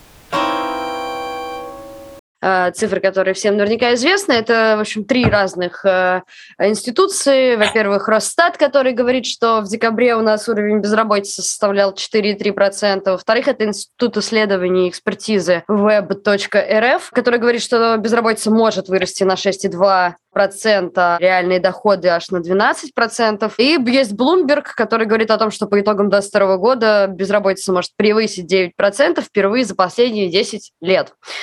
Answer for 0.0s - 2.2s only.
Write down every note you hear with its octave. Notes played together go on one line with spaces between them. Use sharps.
C4 D#4 E4 B4 C#5 F5 G5